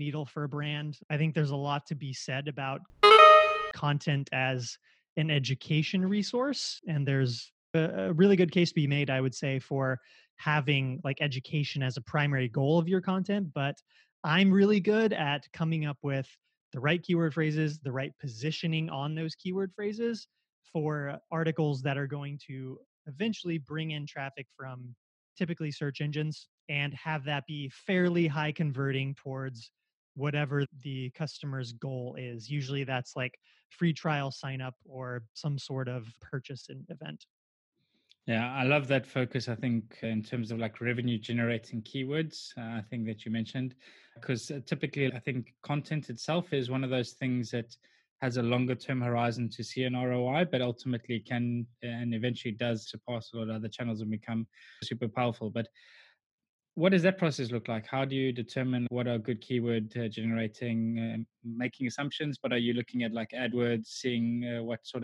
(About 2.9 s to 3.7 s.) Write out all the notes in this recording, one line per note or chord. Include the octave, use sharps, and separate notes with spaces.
G#4
A4
D#5